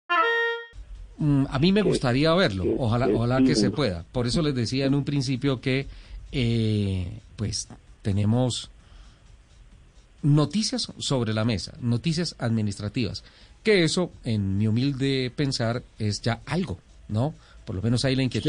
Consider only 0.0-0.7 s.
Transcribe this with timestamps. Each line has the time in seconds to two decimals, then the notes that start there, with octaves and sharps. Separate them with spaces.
0.10 F4
0.16 E4
0.22 A#4